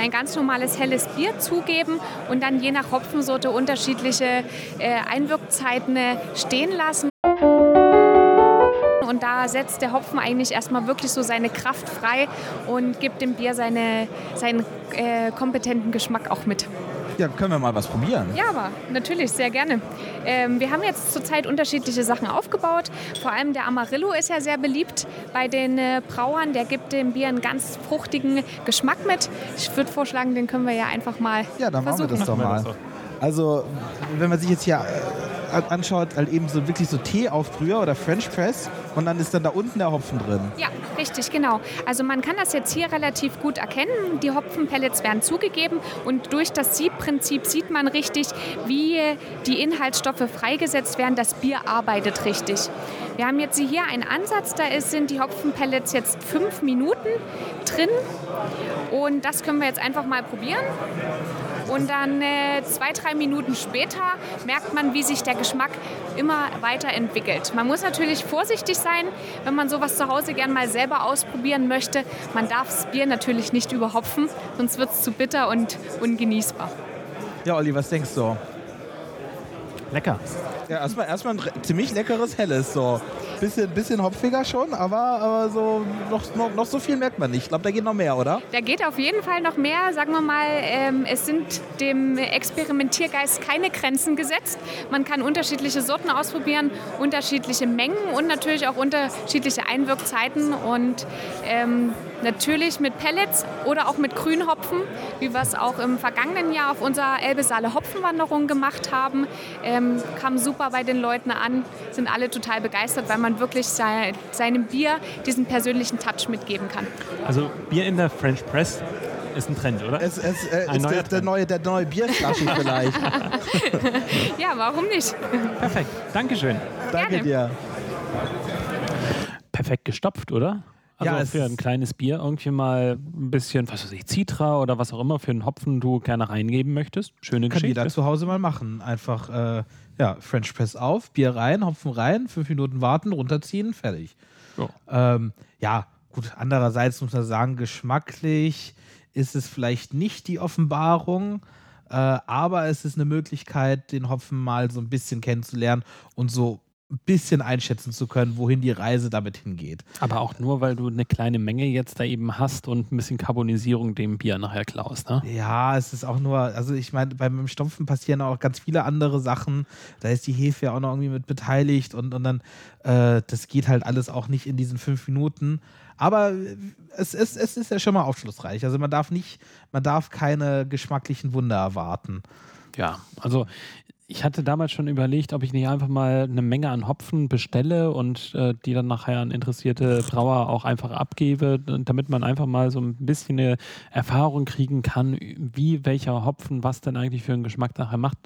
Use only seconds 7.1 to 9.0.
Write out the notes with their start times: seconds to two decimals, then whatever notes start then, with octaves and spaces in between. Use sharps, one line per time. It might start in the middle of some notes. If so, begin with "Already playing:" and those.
7.24 F4
7.42 D4
7.58 D4
7.75 F#4
7.92 G#4
8.14 F#4
8.37 A4
8.60 B4
8.82 D5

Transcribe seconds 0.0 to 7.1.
ein ganz normales helles Bier zugeben und dann je nach Hopfensorte unterschiedliche äh, Einwirkzeiten äh, stehen lassen.